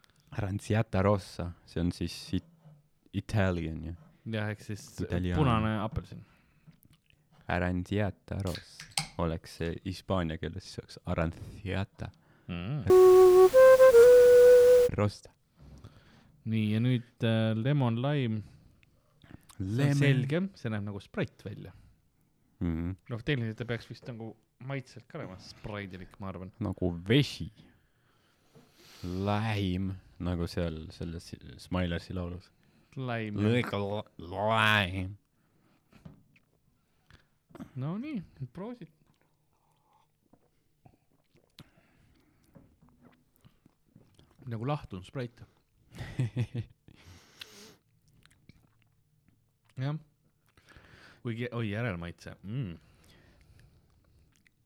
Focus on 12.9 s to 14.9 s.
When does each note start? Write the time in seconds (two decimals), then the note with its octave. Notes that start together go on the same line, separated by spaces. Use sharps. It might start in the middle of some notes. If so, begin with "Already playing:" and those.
Already playing: F#4
13.53 C5
13.78 C5
13.92 A#4
14.03 B4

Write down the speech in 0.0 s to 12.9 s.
Aranciata Rossa, see on siis it Italian ju. jah, ehk siis Italiano. punane apelsin. Aranciata Rossa oleks see hispaania keeles, siis oleks Aranciata Mm.